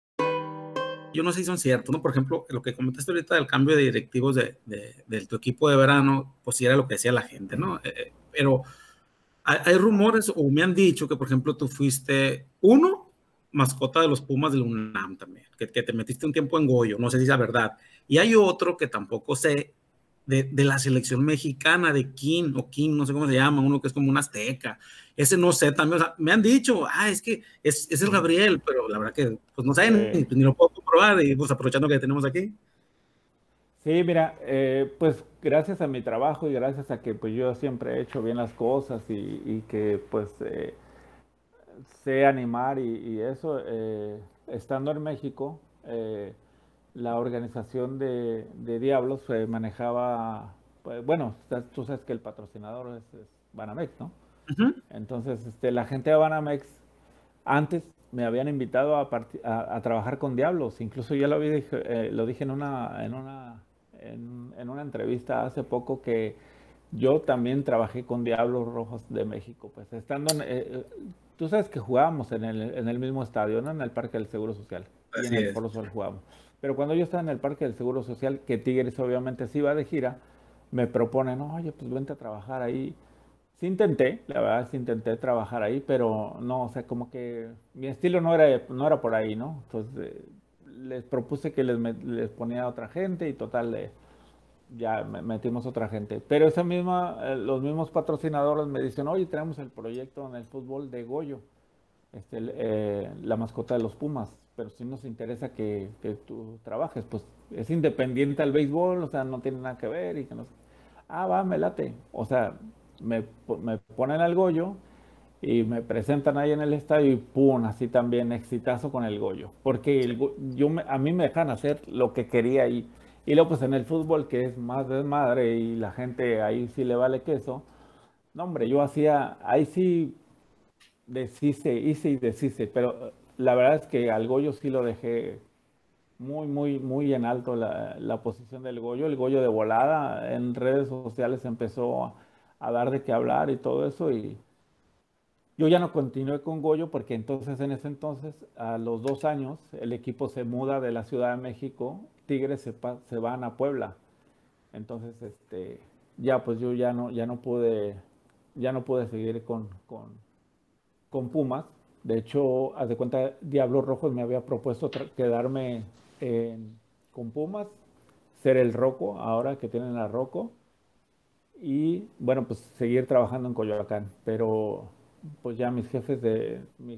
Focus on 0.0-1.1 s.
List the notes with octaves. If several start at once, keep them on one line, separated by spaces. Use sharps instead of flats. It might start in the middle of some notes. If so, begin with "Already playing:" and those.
D#3 G3 B4
C5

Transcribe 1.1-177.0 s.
yo no sé si son ciertos, ¿no? Por ejemplo, lo que comentaste ahorita del cambio de directivos de, de, tu equipo de verano, pues sí era lo que decía la gente, ¿no? Eh, eh, pero hay, hay, rumores o me han dicho que, por ejemplo, tú fuiste uno, mascota de los Pumas del UNAM también, que, que te metiste un tiempo en Goyo, no sé si es la verdad. Y hay otro que tampoco sé, de, de, la selección mexicana de King o King, no sé cómo se llama, uno que es como un azteca. Ese no sé también, o sea, me han dicho, ah, es que es, es el Gabriel, pero la verdad que pues no saben, pues, ni lo puedo comprobar y pues aprovechando que tenemos aquí. Sí, mira, eh, pues gracias a mi trabajo y gracias a que pues yo siempre he hecho bien las cosas y, y que pues eh, sé animar y, y eso, eh, estando en México, la organización de, Diablos se manejaba, pues, bueno, tú sabes que el patrocinador es, Banamex, ¿no? Entonces, este, la gente de Banamex antes me habían invitado a, a, trabajar con Diablos, incluso ya lo, vi, eh, lo dije en una, en, una, en, una entrevista hace poco que yo también trabajé con Diablos Rojos de México, pues estando, en, eh, tú sabes que jugábamos en el, en el mismo estadio, ¿no? En el Parque del Seguro Social, y en el Foro Sol jugábamos. Pero cuando yo estaba en el Parque del Seguro Social, que Tigres obviamente sí iba de gira, me proponen, oye, pues vente a trabajar ahí. Sí intenté, la verdad sí intenté trabajar ahí, pero no, o sea, como que mi estilo no era, no era por ahí, ¿no? Entonces eh, les propuse que les, les, ponía a otra gente y total, eh, ya metimos otra gente. Pero esa misma, eh, los mismos patrocinadores me dicen, oye, tenemos el proyecto en el fútbol de Goyo, este, la mascota de los Pumas pero si nos interesa que, tú trabajes, pues es independiente al béisbol, o sea, no tiene nada que ver y que no Ah, va, me late. O sea, me, me ponen al Goyo y me presentan ahí en el estadio y pum, así también exitazo con el Goyo. Porque el, yo a mí me dejan hacer lo que quería y, y luego pues en el fútbol que es más desmadre y la gente ahí sí le vale queso. No, hombre, yo hacía, ahí sí deshice, hice y deshice, pero la verdad es que al Goyo sí lo dejé muy, muy, muy en alto la, posición del Goyo. El Goyo de volada en redes sociales empezó a, dar de qué hablar y todo eso. Y yo ya no continué con Goyo porque entonces, en ese entonces, a los dos años, el equipo se muda de la Ciudad de México, Tigres se, se van a Puebla. Entonces, este, ya pues yo ya no, ya no pude, ya no pude seguir con, con, con Pumas de hecho, haz de cuenta, Diablos Rojos me había propuesto quedarme con Pumas, ser el Roco, ahora que tienen a Roco, y bueno, pues seguir trabajando en Coyoacán. Pero pues ya mis jefes de, mi